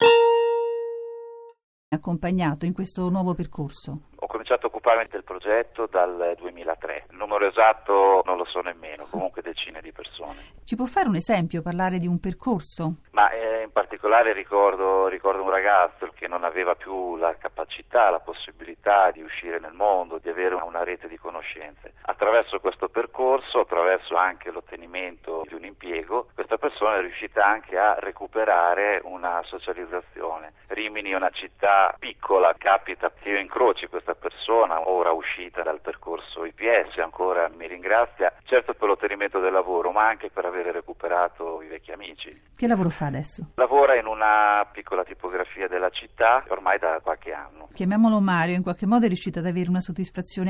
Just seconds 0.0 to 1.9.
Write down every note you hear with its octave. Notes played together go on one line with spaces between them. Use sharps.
A#4 A5 A#5